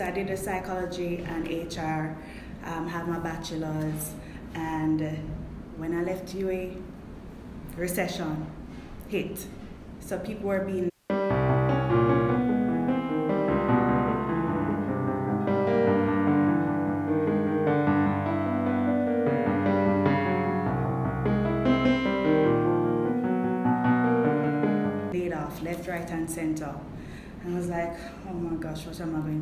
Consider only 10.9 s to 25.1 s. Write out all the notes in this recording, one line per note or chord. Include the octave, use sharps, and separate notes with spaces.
G3
C2
C2
C#4
A#2
C#4
B3
G#3
E3
C4
D#3
G3
C#2
B2
C#2
A3
E3
G2
G#3
C3
C3
G#2
G3
A#3
G2
G2
D3
E3
G2
G2
D#3
G#3
D#3
D3
G2
G2
E4
B3
B3
D4
A#3
C#3
G2
G3
G2
C#3
F#3
F#3
C2
C2
C2
G#3
E4
C4
C4
G3
D#3
A#2
F3
A#3
B3
F#3
F#3
B2
B2
A#3
D3
D3
G#3
G2